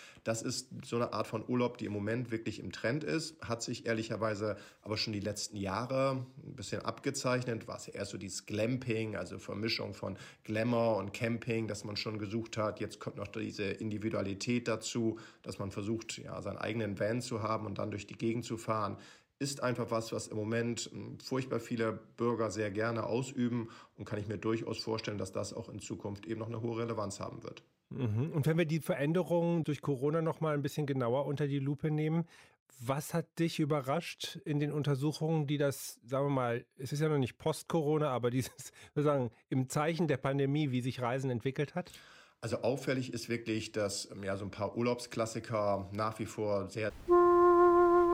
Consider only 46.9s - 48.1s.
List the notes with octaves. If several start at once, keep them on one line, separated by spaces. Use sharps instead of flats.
F4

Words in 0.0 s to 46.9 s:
Das ist so eine Art von Urlaub, die im Moment wirklich im Trend ist, hat sich ehrlicherweise aber schon die letzten Jahre ein bisschen abgezeichnet. War es ja erst so dieses Glamping, also Vermischung von Glamour und Camping, dass man schon gesucht hat. Jetzt kommt noch diese Individualität dazu, dass man versucht, ja, seinen eigenen Van zu haben und dann durch die Gegend zu fahren, ist einfach was, was im Moment hm, furchtbar viele Bürger sehr gerne ausüben und kann ich mir durchaus vorstellen, dass das auch in Zukunft eben noch eine hohe Relevanz haben wird. Mhm. Und wenn wir die Veränderungen durch Corona noch mal ein bisschen genauer unter die Lupe nehmen, was hat dich überrascht in den Untersuchungen, die das, sagen wir mal, es ist ja noch nicht Post-Corona, aber dieses, sozusagen im Zeichen der Pandemie, wie sich Reisen entwickelt hat? Also auffällig ist wirklich, dass ähm, ja so ein paar Urlaubsklassiker nach wie vor sehr,